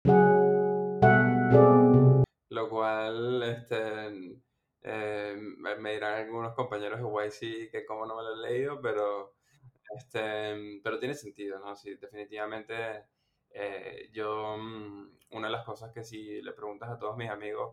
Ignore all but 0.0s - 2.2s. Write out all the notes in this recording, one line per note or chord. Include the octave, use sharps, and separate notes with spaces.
C#3 F#3 G#4 F#5
B2 G3 A4 E5 F#5
B2 C4 G#4 A4 D5
C3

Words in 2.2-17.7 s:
lo cual este, eh, me dirán algunos compañeros de YC que como no me lo he leído, pero, este, pero tiene sentido, ¿no? Sí, definitivamente eh, yo, mm, una de las cosas que si le preguntas a todos mis amigos